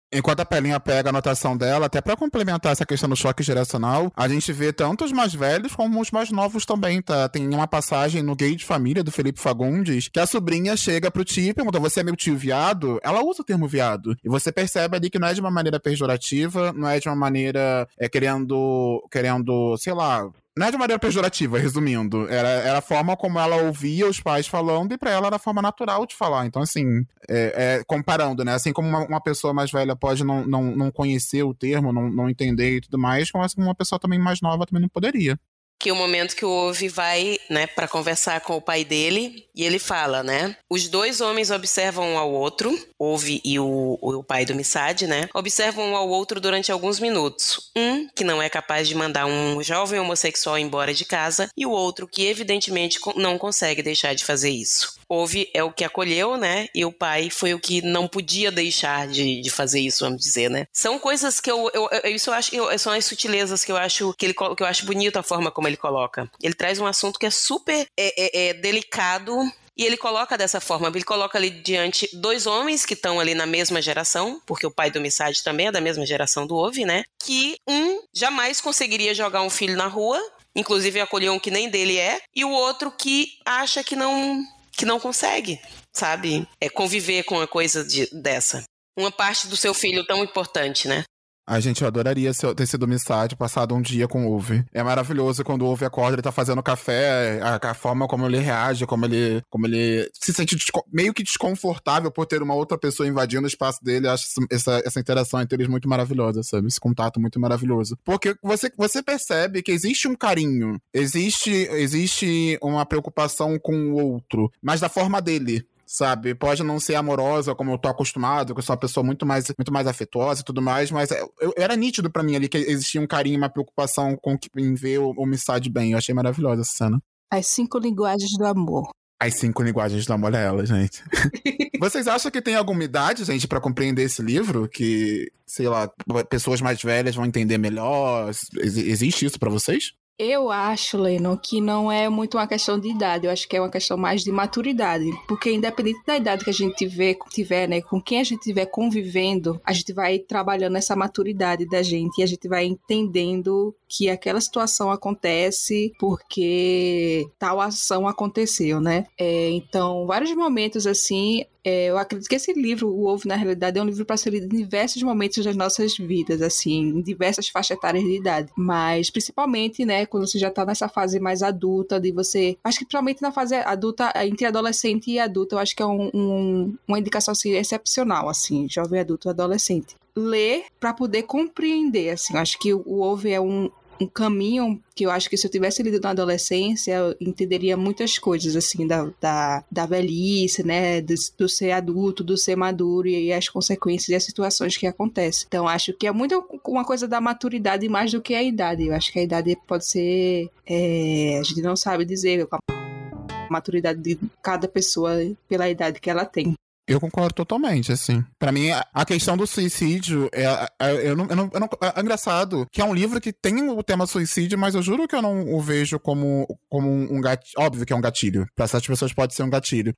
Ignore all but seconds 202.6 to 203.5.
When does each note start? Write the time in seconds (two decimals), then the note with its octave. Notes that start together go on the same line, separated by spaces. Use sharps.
202.68 C3 D#3 G#4
203.12 C2 G#2 D4
203.29 F#2 C#3 A3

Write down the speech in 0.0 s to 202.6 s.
Enquanto a Pelinha pega a anotação dela, até para complementar essa questão do choque geracional, a gente vê tanto os mais velhos como os mais novos também, tá? Tem uma passagem no Gay de Família, do Felipe Fagundes, que a sobrinha chega pro tio e pergunta, você é meu tio viado? Ela usa o termo viado. E você percebe ali que não é de uma maneira pejorativa, não é de uma maneira é, querendo, querendo, sei lá, não é de maneira pejorativa, resumindo. Era, era a forma como ela ouvia os pais falando e para ela era a forma natural de falar. Então, assim, é, é, comparando, né? Assim como uma, uma, pessoa mais velha pode não, não, não conhecer o termo, não, não entender e tudo mais, como assim, uma pessoa também mais nova também não poderia. Que o momento que o Ove vai, né, para conversar com o pai dele, e ele fala, né? Os dois homens observam um ao outro, Ove e o, o pai do Missad, né? Observam um ao outro durante alguns minutos. Um que não é capaz de mandar um jovem homossexual embora de casa, e o outro que evidentemente não consegue deixar de fazer isso. Ove é o que acolheu, né? E o pai foi o que não podia deixar de, de fazer isso, vamos dizer, né? São coisas que eu, eu, eu isso eu acho, são as sutilezas que eu acho que ele que eu acho bonito a forma como ele coloca. Ele traz um assunto que é super é, é, é delicado e ele coloca dessa forma, ele coloca ali diante dois homens que estão ali na mesma geração, porque o pai do Missade também é da mesma geração do Ove, né? Que um jamais conseguiria jogar um filho na rua, inclusive acolher um que nem dele é, e o outro que acha que não que não consegue, sabe? É conviver com uma coisa de, dessa. Uma parte do seu filho tão importante, né? A gente, adoraria ter sido Missade, passado um dia com o Uve. É maravilhoso quando o Uve acorda, ele tá fazendo café, a, a, forma como ele reage, como ele, como ele se sente meio que desconfortável por ter uma outra pessoa invadindo o espaço dele. Eu acho essa, essa interação entre eles muito maravilhosa, sabe? Esse contato muito maravilhoso. Porque você, você percebe que existe um carinho, existe, existe uma preocupação com o outro, mas da forma dele sabe? Pode não ser amorosa como eu tô acostumado, que eu sou uma pessoa muito mais, muito mais afetuosa e tudo mais, mas eu, eu era nítido para mim ali que existia um carinho, uma preocupação com em ver o, o Missade bem. Eu achei maravilhosa essa cena. As cinco linguagens do amor. As cinco linguagens do amor é ela, gente. Vocês acham que tem alguma idade, gente, para compreender esse livro? Que, sei lá, pessoas mais velhas vão entender melhor? Existe isso para vocês? Eu acho, Lennon, que não é muito uma questão de idade, eu acho que é uma questão mais de maturidade. Porque independente da idade que a gente tiver, tiver né, com quem a gente estiver convivendo, a gente vai trabalhando essa maturidade da gente e a gente vai entendendo que aquela situação acontece porque tal ação aconteceu, né? É, então, vários momentos assim, é, eu acredito que esse livro, O Ovo, na realidade, é um livro para ser lido em diversos momentos das nossas vidas, assim, em diversas faixas etárias de idade. Mas, principalmente, né, quando você já está nessa fase mais adulta, de você. Acho que, principalmente na fase adulta, entre adolescente e adulto, eu acho que é um, um, uma indicação assim, excepcional, assim, jovem adulto adolescente ler para poder compreender, assim, acho que o Ovo é um, um caminho que eu acho que se eu tivesse lido na adolescência, eu entenderia muitas coisas, assim, da, da, da velhice, né, do, do, ser adulto, do ser maduro e as consequências e as situações que acontecem. Então, acho que é muito uma coisa da maturidade mais do que a idade. Eu acho que a idade pode ser, é, a gente não sabe dizer com a